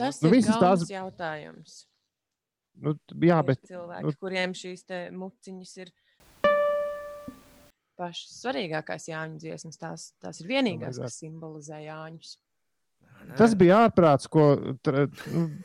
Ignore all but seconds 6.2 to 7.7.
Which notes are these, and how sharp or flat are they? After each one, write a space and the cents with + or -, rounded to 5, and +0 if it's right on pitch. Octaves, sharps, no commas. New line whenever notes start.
D5 -10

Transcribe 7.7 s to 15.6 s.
pašas svarīgākās Jāņu dziesmas, tās, tās ir vienīgās, kas simbolizē Jāņus. tas bija ārprāts, ko tra, nu,